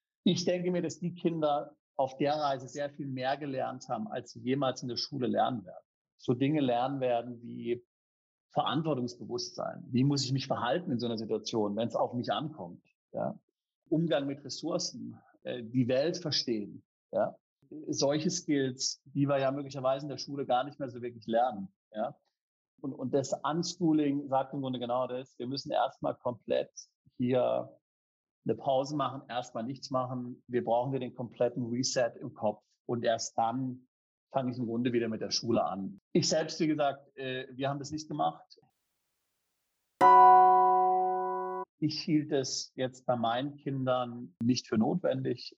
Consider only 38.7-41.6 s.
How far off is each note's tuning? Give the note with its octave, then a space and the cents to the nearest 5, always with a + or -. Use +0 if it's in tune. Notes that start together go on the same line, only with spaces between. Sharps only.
F#3 +0 B5 +0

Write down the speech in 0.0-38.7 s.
Ich denke mir, dass die Kinder auf der Reise sehr viel mehr gelernt haben, als sie jemals in der Schule lernen werden. So Dinge lernen werden wie Verantwortungsbewusstsein. Wie muss ich mich verhalten in so einer Situation, wenn es auf mich ankommt? Ja? Umgang mit Ressourcen, äh, die Welt verstehen. Ja? Solche Skills, die wir ja möglicherweise in der Schule gar nicht mehr so wirklich lernen. Ja? Und, und das Unschooling sagt im Grunde genau das. Wir müssen erstmal komplett hier eine Pause machen, erstmal nichts machen. Wir brauchen wir den kompletten Reset im Kopf und erst dann fange ich im Grunde wieder mit der Schule an. Ich selbst, wie gesagt, äh, wir haben das nicht gemacht.